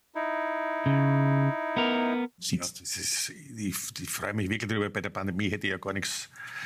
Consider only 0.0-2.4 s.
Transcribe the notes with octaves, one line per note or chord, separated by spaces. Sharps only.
D#4 E4
C#3
B3 A#4